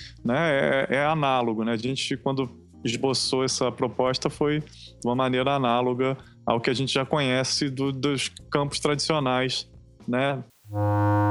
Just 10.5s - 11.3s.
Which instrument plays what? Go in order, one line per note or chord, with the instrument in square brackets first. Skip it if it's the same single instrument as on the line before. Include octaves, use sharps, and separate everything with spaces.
[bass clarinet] G#2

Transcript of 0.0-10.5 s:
Né? É, é análogo. Né? A gente, quando esboçou essa proposta, foi de uma maneira análoga ao que a gente já conhece do, dos campos tradicionais né?